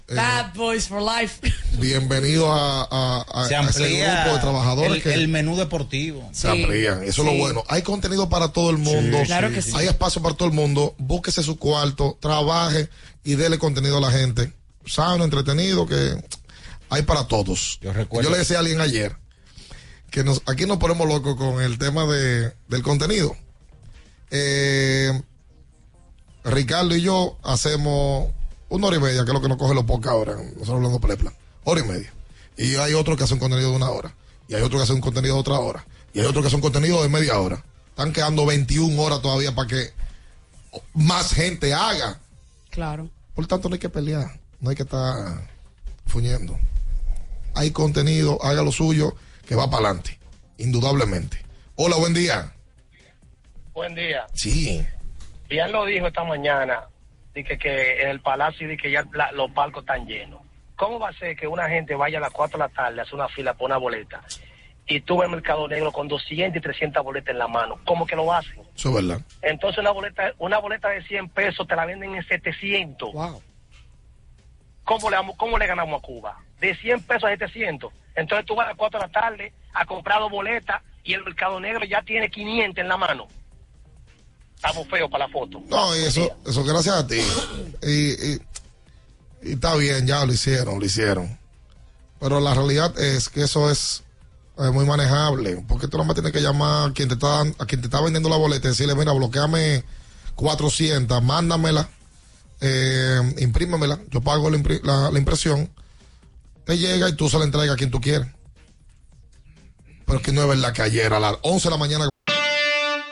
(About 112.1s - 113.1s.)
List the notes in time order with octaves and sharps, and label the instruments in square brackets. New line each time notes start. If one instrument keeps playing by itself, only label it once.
[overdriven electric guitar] D4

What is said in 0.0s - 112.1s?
Eh, Bad boys for life. bienvenido a, a- a- Se a ese grupo de trabajadores el, que el menú deportivo. se Sí, amplían. Eso es lo bueno. Hay contenido para todo el mundo. Sí, Claro que sí. Hay espacio para todo el mundo. Búsquese su cuarto, trabaje y dele contenido a la gente. Sano, entretenido, que hay para todos. Yo recuerdo- le decía a alguien ayer que nos, aquí nos ponemos locos con el tema de, del contenido. Eh, Ricardo y yo hacemos una hora y media, que es lo que nos coge los pocas horas. Nosotros hablando plepla. Hora y media. Y hay otro que hace un contenido de una hora. Y hay otro que hace un contenido de otra hora. Y hay otro que hace un contenido de media hora. Están quedando 21 horas todavía para que más gente haga. Claro. Por tanto, no hay que pelear. No hay que estar fuñendo. Hay contenido, haga lo suyo, que va para adelante. Indudablemente. Hola, buen día. Buen día. Sí. Bien lo dijo esta mañana, dije que en el palacio y que ya la- los palcos están llenos. ¿Cómo va a ser que una gente vaya a las 4 de la tarde a hacer una fila por una boleta y tú ves el mercado negro con 200 y 300 boletas en la mano? ¿Cómo que lo hacen? Eso es verdad. Entonces una boleta una boleta de 100 pesos te la venden en 700. Wow. ¿Cómo le, ¿Cómo le ganamos a Cuba? De 100 pesos a 700. Entonces tú vas a las 4 de la tarde a comprar dos boletas y el mercado negro ya tiene 500 en la mano. Estamos feos para la foto. No, y eso, eso gracias a ti. Y, y- y está bien, ya lo hicieron, lo hicieron. Pero la realidad es que eso es muy manejable. Porque tú no me tienes que llamar a quien te está, a quien te está vendiendo la boleta y decirle, mira, bloqueame 400, mándamela, eh, imprímemela, yo pago la, impri- la- la impresión, te llega y tú se la entregas a quien tú quieres. Pero es que no es verdad que ayer a las 11 de la mañana que